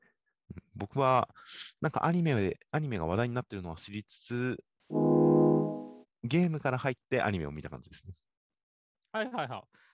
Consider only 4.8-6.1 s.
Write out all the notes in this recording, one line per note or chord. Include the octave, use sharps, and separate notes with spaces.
D#3 G#3 B3 F4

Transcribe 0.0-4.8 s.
うん僕は、なんかアニメで、アニメが話題になってるのは知りつつ、